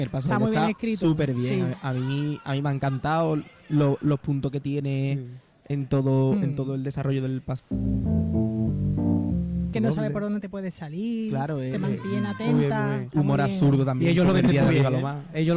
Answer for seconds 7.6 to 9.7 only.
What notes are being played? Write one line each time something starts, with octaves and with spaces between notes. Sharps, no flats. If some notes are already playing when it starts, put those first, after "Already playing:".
A#1 A2 G3 C4
F2 E3 A3
A#2 A3 E4
A1 G2 D3 G3
G2 F3 A#3 D4
D2 C3 F3